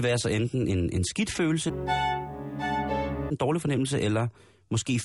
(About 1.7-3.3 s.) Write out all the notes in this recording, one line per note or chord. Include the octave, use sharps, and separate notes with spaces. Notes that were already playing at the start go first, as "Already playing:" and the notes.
Already playing: C#2 C#3 F#3
F#5 A5
D2 C#3 G#3 D4
F#5 A5
A4 C#5